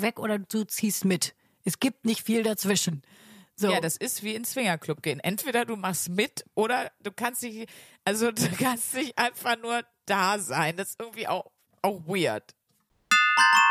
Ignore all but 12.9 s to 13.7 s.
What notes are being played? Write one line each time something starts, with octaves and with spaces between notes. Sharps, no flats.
D#6 F#6 A6 C7 E7 F7
A#5 C6 G6 A6
A#5 C#6 E7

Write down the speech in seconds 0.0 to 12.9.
weg oder du ziehst mit. Es gibt nicht viel dazwischen. So. Ja, das ist wie in Swingerclub gehen. Entweder du machst mit oder du kannst dich, also du kannst nicht einfach nur da sein. Das ist irgendwie auch, auch weird.